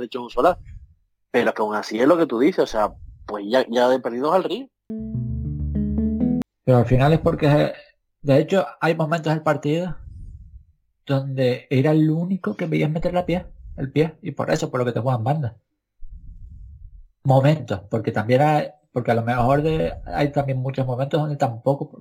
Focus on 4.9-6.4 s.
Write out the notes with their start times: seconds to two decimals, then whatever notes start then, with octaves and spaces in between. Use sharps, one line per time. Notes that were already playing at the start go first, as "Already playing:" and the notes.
Already playing: A3
4.99 C2
5.14 B2
5.29 D2
5.45 D3
5.60 D2
5.75 D3 G#3
5.90 D2
5.98 A3
6.05 D3
6.20 E3 G#3 B3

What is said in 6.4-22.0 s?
pero al final es porque, de hecho, hay momentos del partido donde era el único que veías meter la pie, el pie, y por eso, por lo que te juegan banda. Momentos, porque también hay, porque a lo mejor de, hay también muchos momentos donde tampoco,